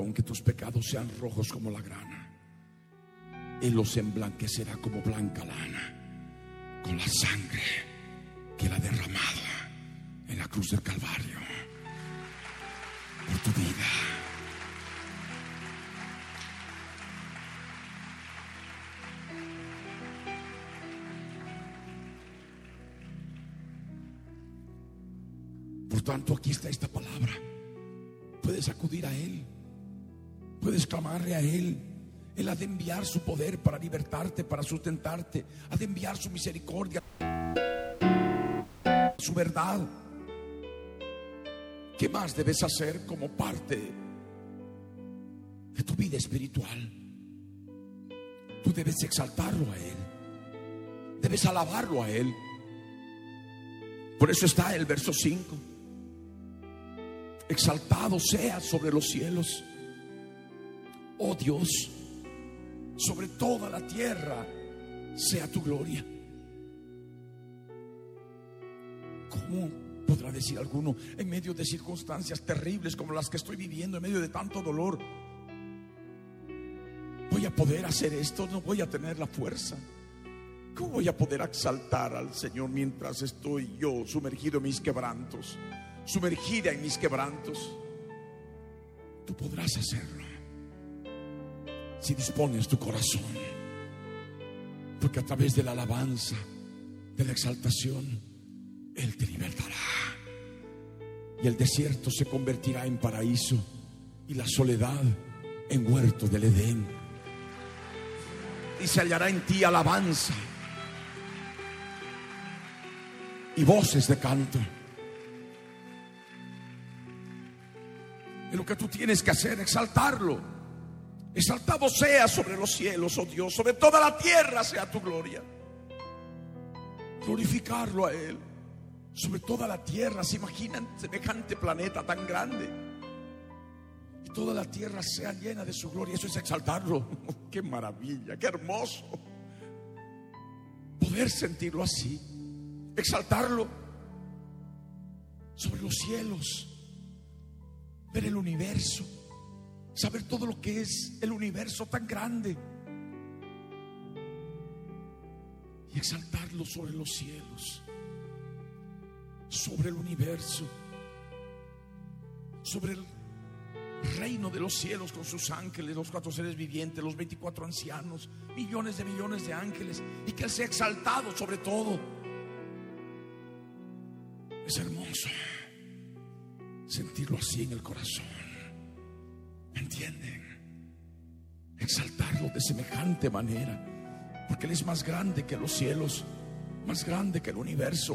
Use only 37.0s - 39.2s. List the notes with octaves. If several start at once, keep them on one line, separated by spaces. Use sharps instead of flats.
E2
B4 C#5 F5
A2 D3 F#3 D4 D#4 F4
F3 B3 C4 D5 F#5